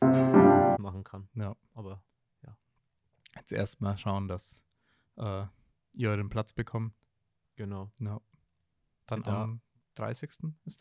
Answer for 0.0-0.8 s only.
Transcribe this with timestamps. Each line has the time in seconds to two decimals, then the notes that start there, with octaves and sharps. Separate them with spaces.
0.02 C3
0.34 G3 D4 F4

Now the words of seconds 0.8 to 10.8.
machen kann. ja. Aber Jetzt erstmal schauen, dass äh, ihr euren Platz bekommt. genau, Ja. Dann Da- am 30. ist